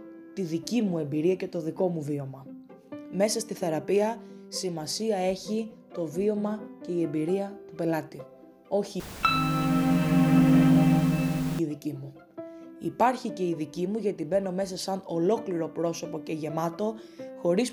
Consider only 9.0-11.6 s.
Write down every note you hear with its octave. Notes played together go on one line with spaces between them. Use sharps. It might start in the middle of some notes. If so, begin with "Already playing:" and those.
D#3 F3 C4 E6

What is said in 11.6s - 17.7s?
η δική μου. Υπάρχει και η δική μου γιατί μπαίνω μέσα σαν ολόκληρο πρόσωπο και γεμάτο, χωρίς